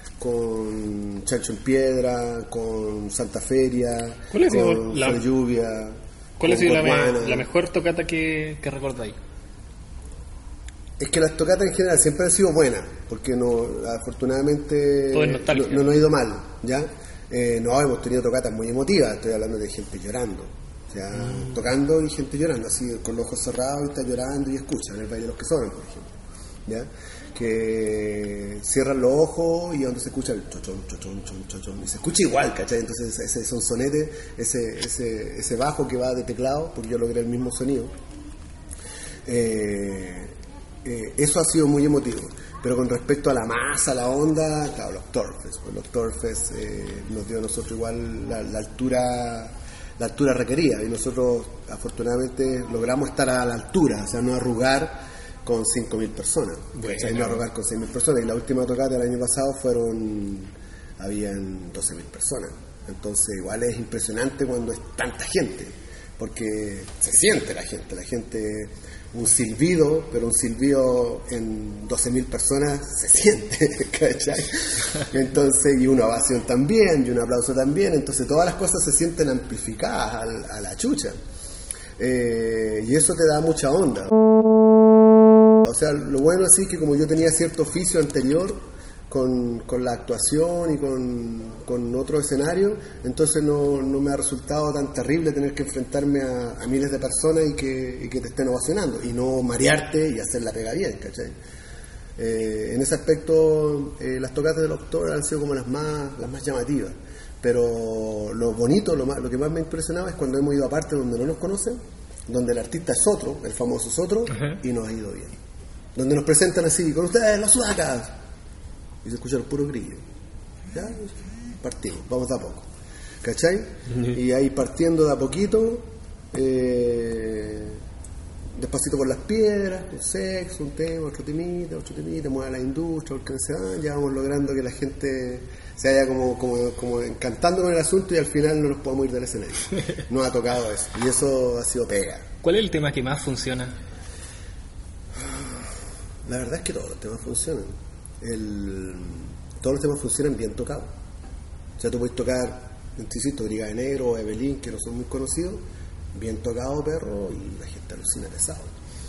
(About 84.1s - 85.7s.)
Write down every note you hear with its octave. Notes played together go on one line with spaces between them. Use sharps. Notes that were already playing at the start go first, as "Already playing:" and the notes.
Already playing: A3
A3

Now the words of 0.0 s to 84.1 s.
con Chancho en Piedra, con Santa Feria, ¿Cuál ha sido con la- Lluvia. ¿Cuál ha sido la, me- la mejor tocata que, que recordáis? Es que las tocatas en general siempre han sido buenas, porque no, afortunadamente no, no ha ido mal, ¿ya? Eh, no, hemos tenido tocatas muy emotivas, estoy hablando de gente llorando, sea, Mm. tocando y gente llorando, así con los ojos cerrados y está llorando y escucha, en el Valle de los que sobran, por ejemplo, ¿ya? Que cierran los ojos y donde se escucha el chochón, chochón, chochón, chochón, y se escucha igual, ¿cachai? Entonces ese sonsonete, ese, ese, ese bajo que va de teclado, porque yo logré el mismo sonido, eh, eh, eso ha sido muy emotivo. Pero con respecto a la masa, la onda, claro, los Torfes. Pues los Torfes eh, nos dio a nosotros igual la, la altura la altura requerida y nosotros afortunadamente logramos estar a la altura, o sea, no arrugar con 5.000 personas, Bueno. ¿cachai? no arrugar con 6.000 personas. Y la última tocata del año pasado fueron, habían 12.000 personas. Entonces igual es impresionante cuando es tanta gente, porque se siente la gente, la gente, un silbido, pero un silbido en 12.000 personas se siente, ¿cachai? Entonces, y una ovación también, y un aplauso también, entonces todas las cosas se sienten amplificadas a, la chucha. Eh, y eso te da mucha onda.